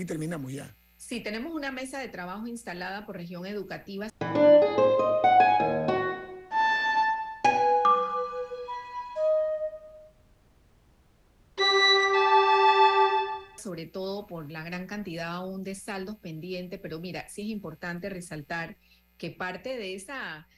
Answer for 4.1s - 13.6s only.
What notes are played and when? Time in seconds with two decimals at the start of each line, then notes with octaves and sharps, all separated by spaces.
4.21 E3
4.35 D4
4.62 G#4
4.78 C5
4.99 D#5
5.24 F#5
5.40 G#5
5.60 D#2
5.88 F#4
6.53 A5
7.44 B4 G#5
7.85 D6
8.68 B5
9.16 D#5
11.59 G4 B6
12.15 A5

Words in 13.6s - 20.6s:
sobre todo por la gran cantidad aún de saldos pendientes, pero mira, sí es importante resaltar que parte de esa,